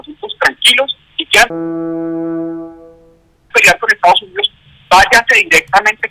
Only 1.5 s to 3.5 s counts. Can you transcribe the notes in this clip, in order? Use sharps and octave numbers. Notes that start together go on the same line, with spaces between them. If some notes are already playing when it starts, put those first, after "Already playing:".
Already playing: E3